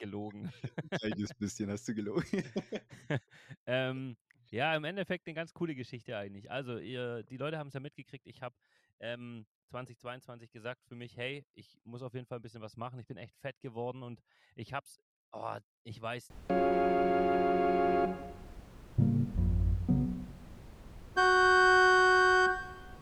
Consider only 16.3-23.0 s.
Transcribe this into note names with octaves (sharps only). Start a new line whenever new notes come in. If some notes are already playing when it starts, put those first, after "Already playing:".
F#3 C#4 F4 G#4 C#5 F5
A2 C#3 G3 A#3
G#1 F2
A#1 C#3 F#3 B3
F#4 G6